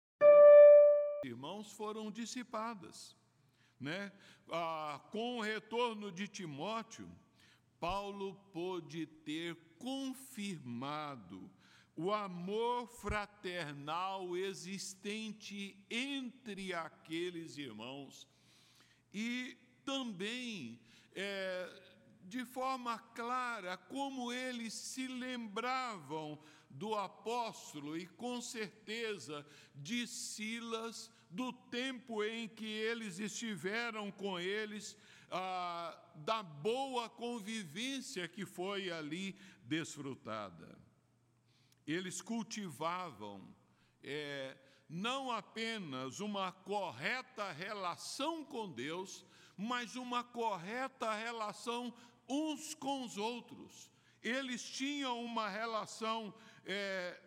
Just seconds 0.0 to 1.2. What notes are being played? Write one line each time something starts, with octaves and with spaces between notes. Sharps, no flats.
D5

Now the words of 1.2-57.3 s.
irmãos foram dissipadas né? Ah, com o retorno de Timóteo, Paulo pôde ter confirmado o amor fraternal existente entre aqueles irmãos e também é, de forma clara como eles se lembravam do apóstolo e com certeza de Silas, do tempo em que eles estiveram com eles, ah, da boa convivência que foi ali desfrutada. Eles cultivavam é, não apenas uma correta relação com Deus, mas uma correta relação uns com os outros. Eles tinham uma relação é,